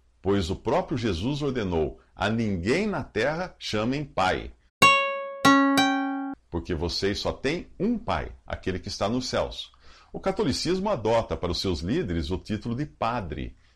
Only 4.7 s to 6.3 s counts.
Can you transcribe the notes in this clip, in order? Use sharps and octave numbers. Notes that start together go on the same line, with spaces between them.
C#5
C#4
G5